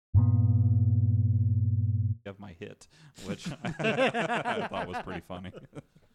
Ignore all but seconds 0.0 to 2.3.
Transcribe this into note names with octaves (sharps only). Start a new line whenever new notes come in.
G2 A#2 B3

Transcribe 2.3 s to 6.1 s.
of my hit, which I thought was pretty funny.